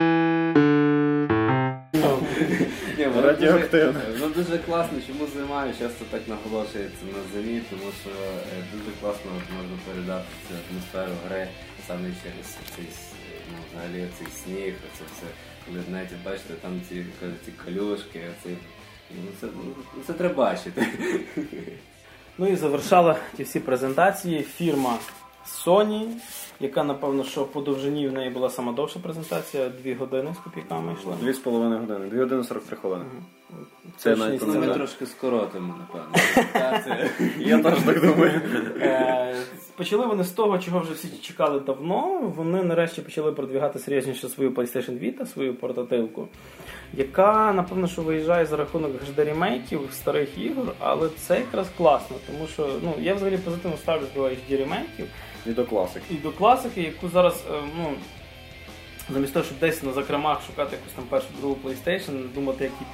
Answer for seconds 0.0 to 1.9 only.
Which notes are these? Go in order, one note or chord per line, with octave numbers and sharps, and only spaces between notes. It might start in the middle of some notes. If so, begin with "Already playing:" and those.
Already playing: E3
D3
A2
C3